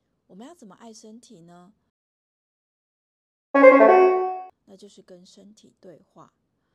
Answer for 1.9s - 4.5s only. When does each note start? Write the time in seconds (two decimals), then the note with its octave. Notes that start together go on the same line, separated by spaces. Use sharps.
3.55 C#4
3.63 C5
3.71 C#4
3.80 A3
3.88 F#4